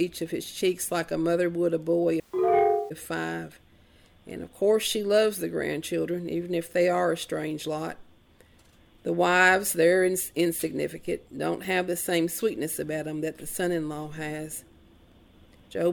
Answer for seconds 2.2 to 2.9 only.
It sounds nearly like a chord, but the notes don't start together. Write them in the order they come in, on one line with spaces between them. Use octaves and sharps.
F#4 A4 F5 G#4 G5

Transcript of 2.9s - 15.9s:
of five. And of course she loves the grandchildren, even if they are a strange lot. The wives, they're ins- insignificant, don't have the same sweetness about them that the son in law has. Joe